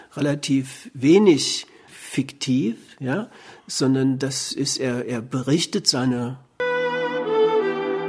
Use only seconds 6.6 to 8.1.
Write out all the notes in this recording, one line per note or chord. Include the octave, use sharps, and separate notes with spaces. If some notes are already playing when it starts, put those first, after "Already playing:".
Already playing: E3 B3 D4 B4
A4
G4